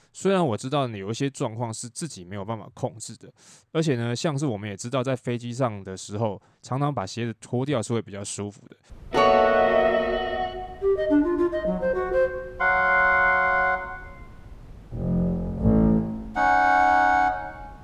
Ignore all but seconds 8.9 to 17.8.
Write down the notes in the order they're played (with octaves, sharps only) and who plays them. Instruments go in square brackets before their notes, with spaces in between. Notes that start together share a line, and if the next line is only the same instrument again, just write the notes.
[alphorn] A#3 [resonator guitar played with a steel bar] B3 A4 C#5 [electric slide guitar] F#4 [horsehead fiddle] D#5 E5
[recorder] G4
D#5
D4
F4
F4
D#5
F#3
C5
F#4
C5
[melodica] F#3 F5 F#5 C6
[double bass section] F1
A1
[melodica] C#4 D#4 F#5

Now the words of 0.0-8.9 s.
虽然我知道你有一些状况是自己没有办法控制的，而且呢，像是我们也知道在飞机上的时候，常常把鞋子脱掉是会比较舒服的。